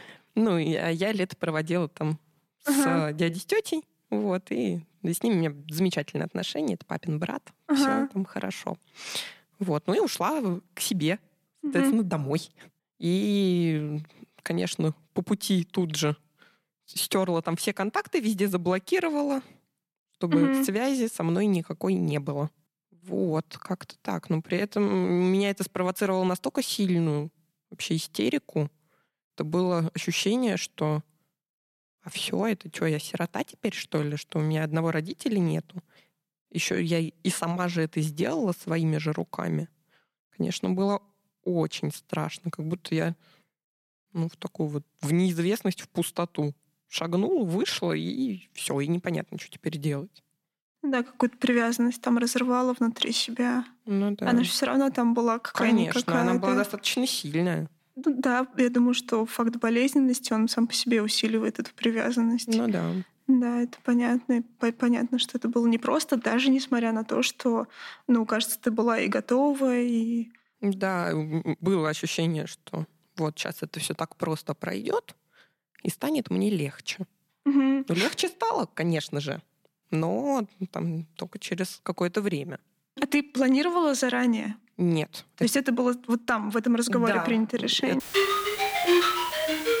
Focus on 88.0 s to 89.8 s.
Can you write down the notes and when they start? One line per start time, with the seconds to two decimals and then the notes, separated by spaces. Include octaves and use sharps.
88.14 G4
88.28 D#6
88.44 G#4
88.58 G5
88.74 F5
88.86 F4
89.01 E6
89.15 B5
89.31 D#5
89.48 D#4
89.65 A#4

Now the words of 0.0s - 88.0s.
Ну, и, а я лето проводила там с Ага. э, дядей, с тетей. Вот, и с ними у меня замечательные отношения. Это папин брат. Ага. Все там хорошо. Вот. Ну и ушла к себе, соответственно, домой. И, конечно, по пути тут же стерла там все контакты, везде заблокировала, чтобы Мгм. связи со мной никакой не было. Вот, как-то так. Но при этом меня это спровоцировало настолько сильную вообще истерику. Это было ощущение, что а все, это что, я сирота теперь, что ли, что у меня одного родителя нету? Еще я и сама же это сделала своими же руками. Конечно, было очень страшно, как будто я ну, в такую вот, в неизвестность, в пустоту шагнула, вышла, и все, и непонятно, что теперь делать. Да, какую-то привязанность там разорвала внутри себя. Ну да. Она же все равно там была какая-никакая. Конечно, она была достаточно сильная. Ну да, я думаю, что факт болезненности, он сам по себе усиливает эту привязанность. Ну да. Да, это понятно. И по- Понятно, что это было непросто, даже несмотря на то, что, ну, кажется, ты была и готова, и... Да, было ощущение, что вот сейчас это все так просто пройдет, и станет мне легче. Ну, легче стало, конечно же, но там только через какое-то время. А ты планировала заранее? Нет. То есть это было вот там, в этом разговоре Да, принято решение?